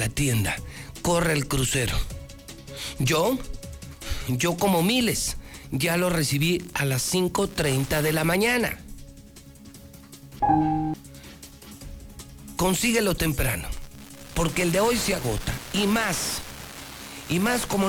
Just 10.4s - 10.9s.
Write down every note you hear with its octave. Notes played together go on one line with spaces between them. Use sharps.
G#5
D#3 G5